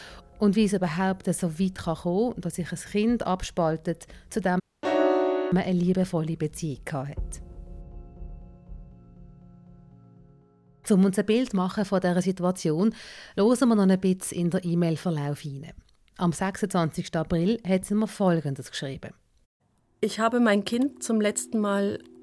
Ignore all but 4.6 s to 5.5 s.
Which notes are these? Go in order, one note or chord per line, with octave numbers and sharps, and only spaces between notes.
D4 D#4 F#4 C#5 E5